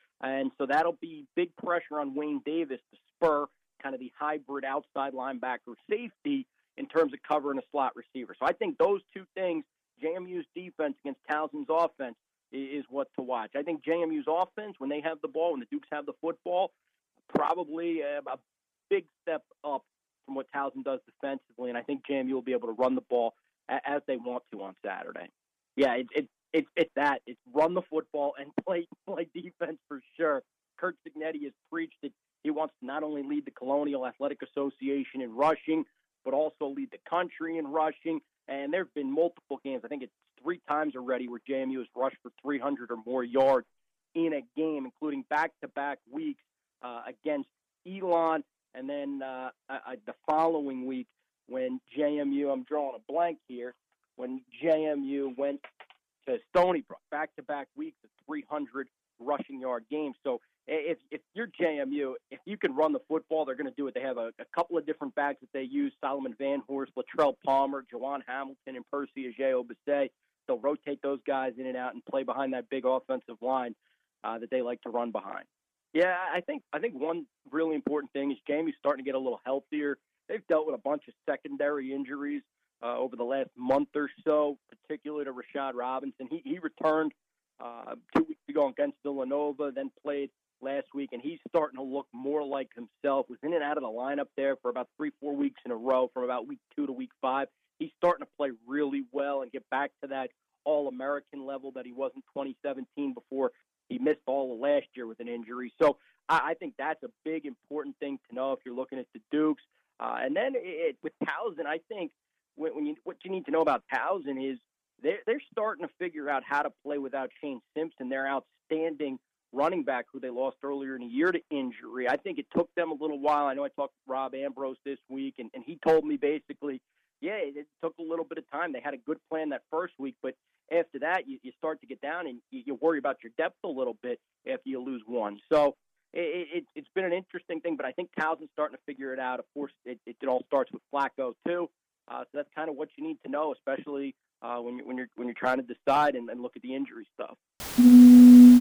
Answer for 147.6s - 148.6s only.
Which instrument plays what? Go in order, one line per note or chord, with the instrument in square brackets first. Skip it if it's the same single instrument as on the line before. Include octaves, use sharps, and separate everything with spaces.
[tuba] B3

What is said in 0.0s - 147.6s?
And so that'll be big pressure on Wayne Davis to spur kind of the hybrid outside linebacker safety in terms of covering a slot receiver. So I think those two things, JMU's defense against Towson's offense, is what to watch. I think JMU's offense, when they have the ball, when the Dukes have the football, probably a, a big step up from what Towson does defensively, and I think JMU will be able to run the ball as they want to on Saturday. Yeah, it's it, it, it's that. It's run the football and play play defense for sure. Curt Cignetti has preached that he wants to not only lead the Colonial Athletic Association in rushing, but also lead the country in rushing. And there have been multiple games. I think it's three times already where JMU has rushed for 300 or more yards in a game, including back-to-back weeks uh, against Elon, and then uh, uh, the following week when JMU. I'm drawing a blank here. When JMU went to Stony Brook, back-to-back weeks of 300 rushing yard games. So if if you're JMU, if you can run the football, they're going to do it. They have a, a couple of different backs that they use: Solomon Vanhorse, Latrell Palmer, Jawan Hamilton, and Percy Agyei-Obese. They'll rotate those guys in and out and play behind that big offensive line uh, that they like to run behind. Yeah, I think I think one really important thing is JMU's starting to get a little healthier. They've dealt with a bunch of secondary injuries uh, over the last month or so, particularly to Rashad Robinson. He he returned uh, two weeks ago against Villanova, then played last week, and he's starting to look more like himself. Was in and out of the lineup there for about three, four weeks in a row, from about week two to week five. He's starting to play really well and get back to that All American level that he was in 2017 before he missed all of last year with an injury. So I, I think that's a big, important thing to know if you're looking at the Dukes. Uh, and then it, with Towson, I think when, when you what you need to know about Towson is they're, they're starting to figure out how to play without Shane Simpson. They're outstanding running back who they lost earlier in the year to injury. I think it took them a little while. I know I talked to Rob Ambrose this week, and, and he told me basically, yeah, it took a little bit of time. They had a good plan that first week, but after that, you, you start to get down and you, you worry about your depth a little bit after you lose one. So it, it, it's been an interesting thing, but I think Towson's starting to figure it out. Of course, it, it, it all starts with Flacco too. Uh, so that's kind of what you need to know, especially uh, when you're when you're when you're trying to decide and, and look at the injury stuff.